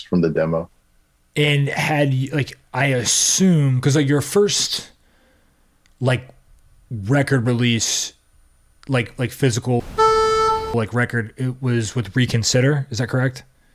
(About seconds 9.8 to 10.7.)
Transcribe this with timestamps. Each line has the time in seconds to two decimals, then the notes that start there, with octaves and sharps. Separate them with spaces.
9.98 A4